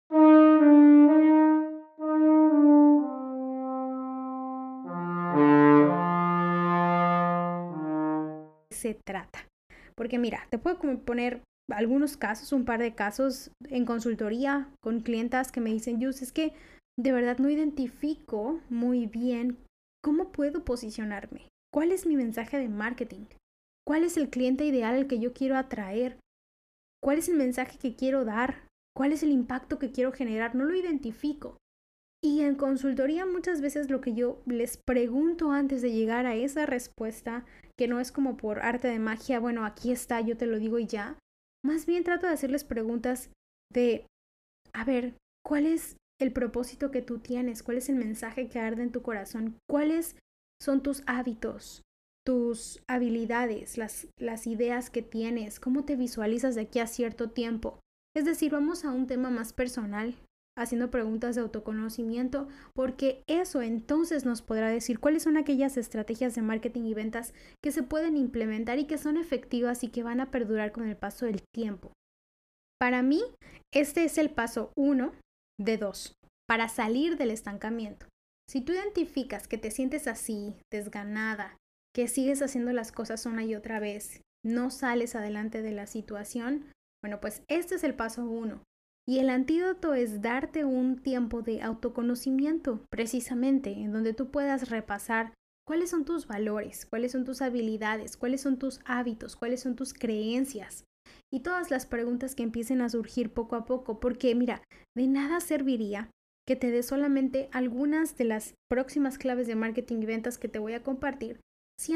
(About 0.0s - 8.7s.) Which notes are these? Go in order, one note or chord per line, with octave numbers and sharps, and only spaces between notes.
D#4
D4
D#4
D#4
D4
C4
F3
D3
F3
D#3